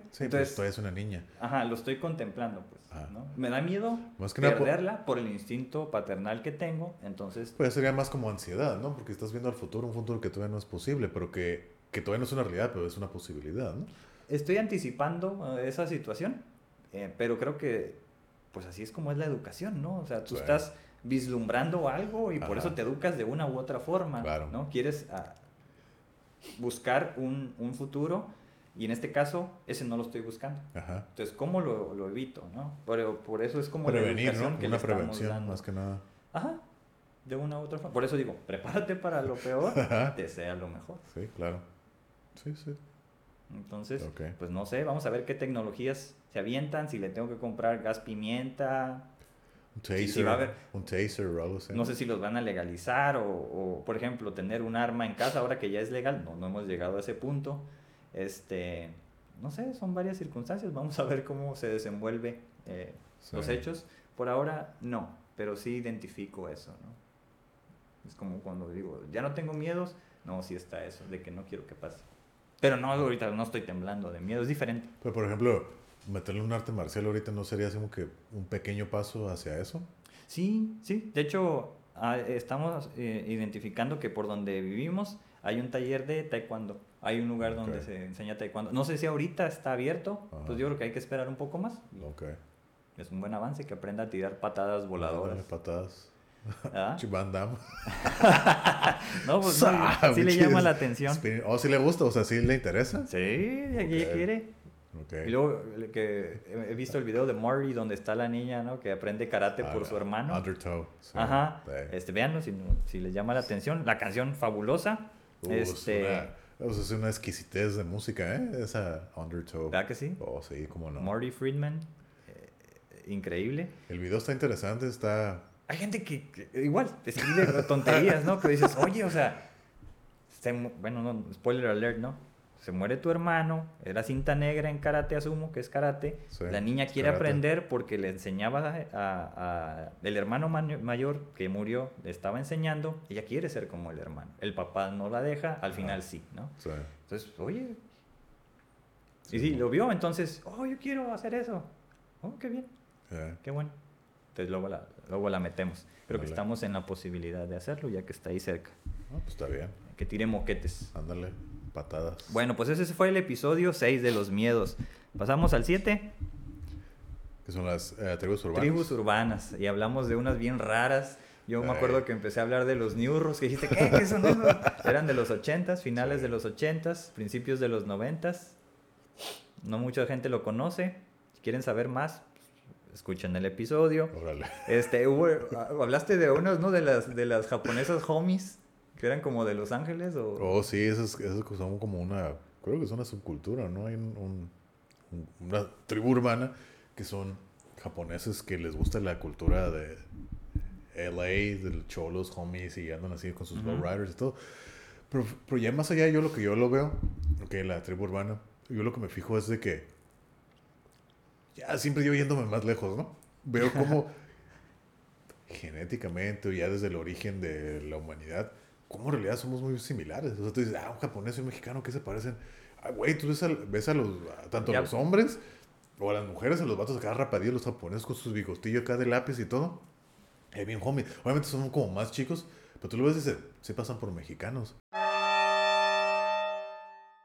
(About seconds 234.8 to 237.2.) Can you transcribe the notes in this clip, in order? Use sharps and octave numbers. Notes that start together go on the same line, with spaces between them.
G3 D#5 A5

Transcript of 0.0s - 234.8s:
Sí, Entonces, pues todavía es una niña. ajá, lo estoy contemplando, pues. ¿no? Me da miedo Más que nada por- perderla por... el instinto paternal que tengo, entonces... Pues sería más como ansiedad, ¿no? Porque estás viendo al futuro, un futuro que todavía no es posible, pero que, que todavía no es una realidad, pero es una posibilidad, ¿no? Estoy anticipando eh, esa situación, eh, pero creo que pues así es como es la educación, ¿no? O sea, tú estás vislumbrando algo y por eso te educas de una u otra forma, Claro. ¿no? Quieres ah, buscar un, un futuro y en este caso ese no lo estoy buscando. Ajá. Entonces, ¿cómo lo, lo evito, no? Pero por eso es como la Prevenir, educación ¿no? que Una le prevención, dando. más que nada. Ajá, de una u otra forma. Por eso digo, prepárate para lo peor, desea lo mejor. Sí, claro. Sí, sí. Entonces, pues no sé, vamos a ver qué tecnologías se avientan, si le tengo que comprar gas pimienta, Un Sí, taser, sí, va a haber. un taser o algo así. no sé si los van a legalizar o, o, por ejemplo, tener un arma en casa ahora que ya es legal, no, no hemos llegado a ese punto. Este, no sé, son varias circunstancias, vamos a ver cómo se desenvuelve eh, Sí. los hechos. Por ahora, no, pero sí identifico eso, ¿no? Es como cuando digo, ya no tengo miedos, no, sí está eso, de que no quiero que pase. Pero no, ahorita no estoy temblando de miedo, es diferente. Pero, por ejemplo, meterle un arte marcial ahorita no sería como que un pequeño paso hacia eso. Sí, sí. De hecho, ah, estamos eh, identificando que por donde vivimos hay un taller de taekwondo. Hay un lugar donde se enseña taekwondo. No sé si ahorita está abierto, Ajá. pues yo creo que hay que esperar un poco más. Ok. Es un buen avance que aprenda a tirar patadas voladoras. Dale patadas. ¿Ah? No, pues sí le llama la atención. spinning- Oh, sí le gusta, o sea, sí le interesa. Sí, Ok. quiere. Ok. Y luego que he visto el video de Marty donde está la niña, ¿no? Que aprende karate por Ah, su hermano. Undertow. sí. Ajá. Sí. Este, véanlo si, si les llama la atención. La canción fabulosa. Uh, es este, una, o sea, es una exquisitez de música, ¿eh? Esa Undertow. ¿Verdad que sí? Oh, sí, cómo no. Marty Friedman. eh, increíble. El video está interesante, está... Hay gente que, que igual te escribe tonterías, ¿no? Que dices, oye, o sea, bueno, no, spoiler alert, ¿no? Se muere tu hermano, era cinta negra en karate, asumo que es karate. Sí, la niña quiere karate. aprender porque le enseñaba a, a- a- el hermano ma- mayor que murió, le estaba enseñando, ella quiere ser como el hermano. El papá no la deja, al Ajá. final sí, ¿no? sí. Entonces, oye. Sí, y sí, lo vio, entonces, oh, yo quiero hacer eso. Oh, qué bien. Qué bueno. Entonces luego la, luego la metemos. Creo que estamos en la posibilidad de hacerlo ya que está ahí cerca. no, pues está bien. Que tire moquetes. Ándale, patadas. Bueno, pues ese fue el episodio 6 de los miedos. Pasamos al 7, Que son las eh, tribus urbanas. tribus urbanas. Y hablamos de unas bien raras. Yo me acuerdo que empecé a hablar de los Newros, que dijiste, ¿qué? ¿Qué son esos? Eran de los 80s, finales Sí. de los 80s, principios de los 90s. No mucha gente lo conoce. Si quieren saber más, escuchen el episodio. Órale. Este, hubo, hablaste de unos, ¿no? De las, de las japonesas homies, que eran como de Los Ángeles o... Oh, sí, esos, esos son como una... Creo que es una subcultura, ¿no? Hay un, un- un- una tribu urbana que son japoneses que les gusta la cultura de LA, de cholos, homies y andan así con sus Ujú. lowriders y todo. Pero, pero ya más allá, yo lo que yo lo veo, que la tribu urbana, yo lo que me fijo es de que ya siempre yo yéndome más lejos, ¿no? Veo como genéticamente o ya desde el origen de la humanidad, como en realidad somos muy similares. O sea, tú dices, ah, un japonés y un mexicano, ¿qué se parecen? Ah, güey, tú ves a, ves a los, a tanto Ya. a los hombres o a las mujeres, a los vatos acá rapadillos, los japoneses con sus bigostillos acá de lápiz y todo. Eh, bien homie. Obviamente son como más chicos, pero tú lo ves y dices, se pasan por mexicanos.